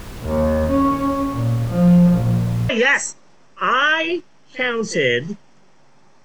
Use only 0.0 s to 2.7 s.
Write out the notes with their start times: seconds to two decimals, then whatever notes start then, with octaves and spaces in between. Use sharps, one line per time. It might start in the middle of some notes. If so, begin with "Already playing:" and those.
0.23 D#2
0.70 C#4
1.32 A#2
1.68 F3
2.11 A#1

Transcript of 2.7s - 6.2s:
yes. I counted.